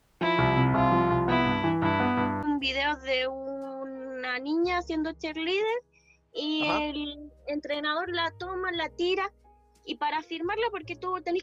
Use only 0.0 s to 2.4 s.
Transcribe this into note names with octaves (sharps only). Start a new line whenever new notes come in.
F3 E4
C2
C3
C2 F4
F3
C2
B3 E4
G2
E3
G2 E4
B3
G2